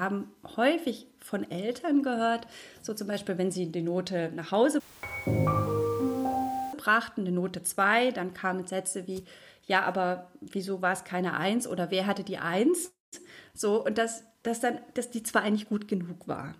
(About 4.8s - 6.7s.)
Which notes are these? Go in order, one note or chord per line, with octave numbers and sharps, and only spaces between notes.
C#7
G#1
D6
A#4
C4
G5